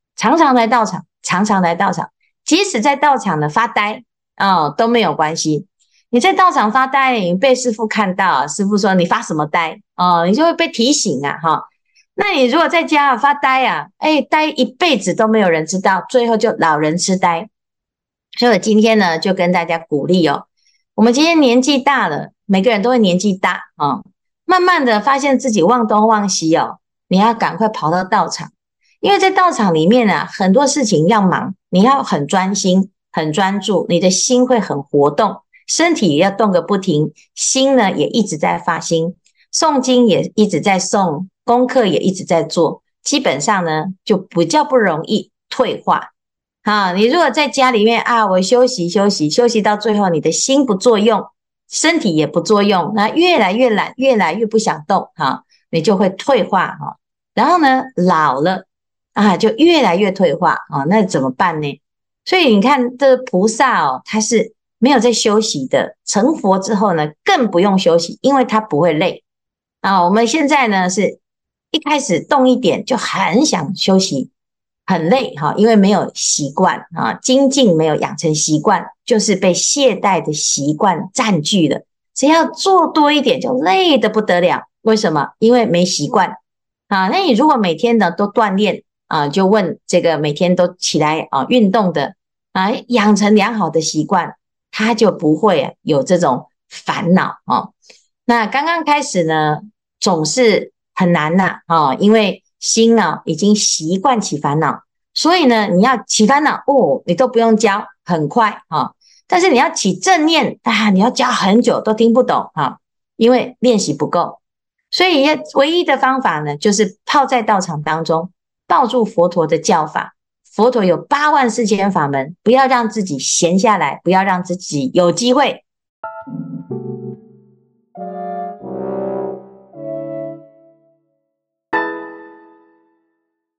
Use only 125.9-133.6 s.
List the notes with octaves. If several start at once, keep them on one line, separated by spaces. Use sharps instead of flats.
E5 A5 E6 F6
D#3 F3 A3 A#3 C4 C#4
C3 G#3 A#3 F#4 G4 A4
F#3 G#3 D5 F5
C2 F#3 G3
D3 A3 E4 C#5 E5
E4 G#4 B4 A5